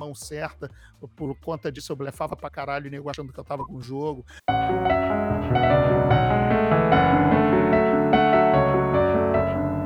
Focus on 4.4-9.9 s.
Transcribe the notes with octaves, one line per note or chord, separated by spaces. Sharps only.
A1 F#5
F#3
F#5
F#2 E5
G#3
E1
B2 F#5
E5
C#2 D5
F#3
B1 F#5
G#3
A3
E3
F#1 F#5
D3
A3
F#3
A3 E5
D3
A3 F#5
F#3 E5
C#2 C#5
F#3
F#2 D5
A3
F#1 E5
D3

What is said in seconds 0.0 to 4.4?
mão certa, por conta disso eu blefava pra caralho, nego achando que eu tava com o jogo,